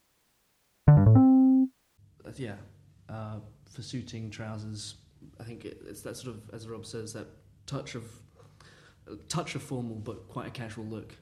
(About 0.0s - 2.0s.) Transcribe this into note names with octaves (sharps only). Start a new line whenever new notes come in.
D3
G2
A2
C4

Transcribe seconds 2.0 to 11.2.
yeah, uh, for suiting trousers, I think it, it's that sort of, as Rob says, that touch of a touch of formal but quite a casual look.